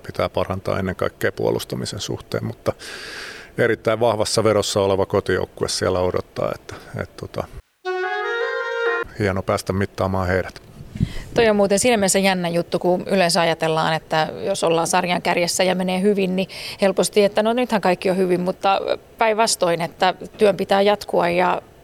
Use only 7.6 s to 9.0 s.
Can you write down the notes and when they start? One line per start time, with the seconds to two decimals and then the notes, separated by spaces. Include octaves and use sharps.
7.85 F#4
8.03 G#4
8.23 A#4
8.41 C5
8.61 A#4
8.86 F4